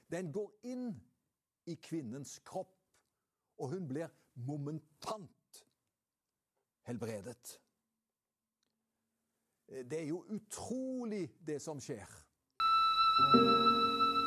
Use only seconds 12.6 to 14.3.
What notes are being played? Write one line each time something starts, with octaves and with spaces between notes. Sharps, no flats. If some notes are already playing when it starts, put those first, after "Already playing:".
Already playing: E6
C#3 C#4
A#3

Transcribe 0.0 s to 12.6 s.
den går inn i kvinnens kropp, og hun blir momentant helbredet. Det er jo utrolig, det som skjer.